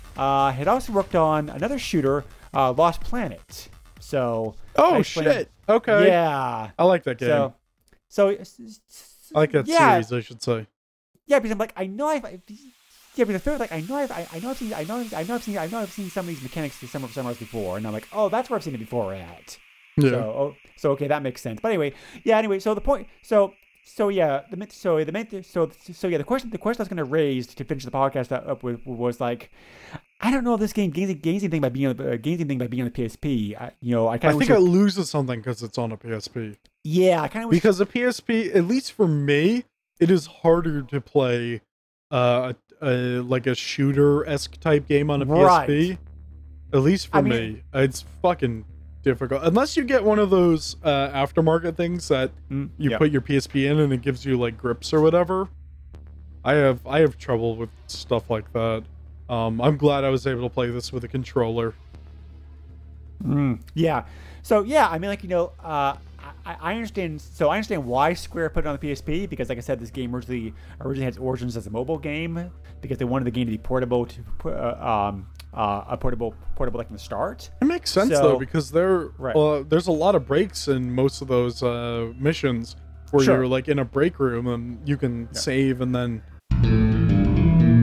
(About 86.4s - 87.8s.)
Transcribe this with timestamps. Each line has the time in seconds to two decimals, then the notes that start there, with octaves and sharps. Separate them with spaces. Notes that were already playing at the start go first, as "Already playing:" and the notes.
86.51 A#1
86.63 A2
86.92 A1
87.09 G2
87.25 E1
87.36 E3
87.60 A#2